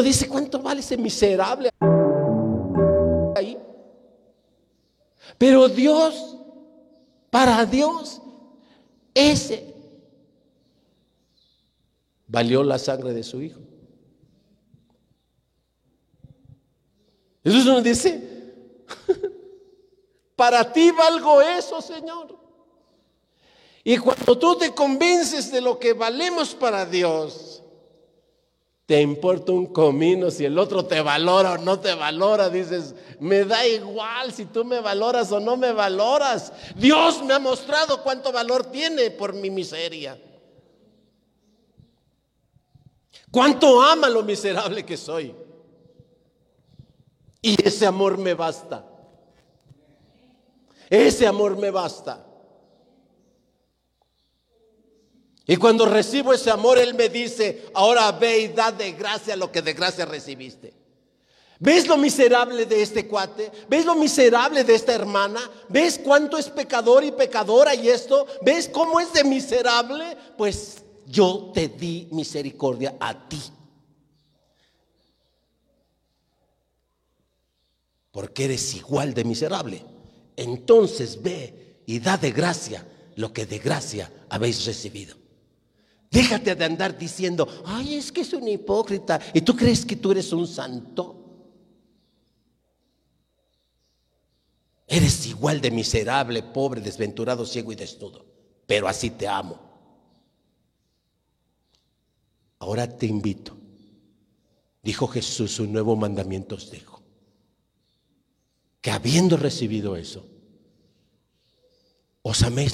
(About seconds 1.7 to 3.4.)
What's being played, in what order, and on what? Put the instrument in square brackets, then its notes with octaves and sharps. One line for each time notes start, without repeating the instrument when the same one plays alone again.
[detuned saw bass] E3 [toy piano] D4 G4 D5
[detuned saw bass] D3
A2
F#2
F#2
[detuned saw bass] E2 [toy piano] D4 G4 D5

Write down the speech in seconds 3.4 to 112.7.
ahí? Pero Dios, para Dios, ese valió la sangre de su hijo. Jesús nos dice, para ti valgo eso, Señor. Y cuando tú te convences de lo que valemos para Dios, te importa un comino si el otro te valora o no te valora. Dices, me da igual si tú me valoras o no me valoras. Dios me ha mostrado cuánto valor tiene por mi miseria. Cuánto ama lo miserable que soy. Y ese amor me basta. Ese amor me basta. Y cuando recibo ese amor, Él me dice, ahora ve y da de gracia lo que de gracia recibiste. ¿Ves lo miserable de este cuate? ¿Ves lo miserable de esta hermana? ¿Ves cuánto es pecador y pecadora y esto? ¿Ves cómo es de miserable? Pues yo te di misericordia a ti. Porque eres igual de miserable. Entonces ve y da de gracia lo que de gracia habéis recibido. Déjate de andar diciendo, ay, es que es un hipócrita. ¿Y tú crees que tú eres un santo? Eres igual de miserable, pobre, desventurado, ciego y desnudo. Pero así te amo. Ahora te invito. Dijo Jesús, un nuevo mandamiento os dejo. Que habiendo recibido eso, os améis